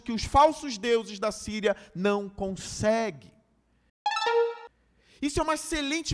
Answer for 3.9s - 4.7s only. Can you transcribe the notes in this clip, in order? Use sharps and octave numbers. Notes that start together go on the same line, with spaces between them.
G#5
A5
E6
A5
A#4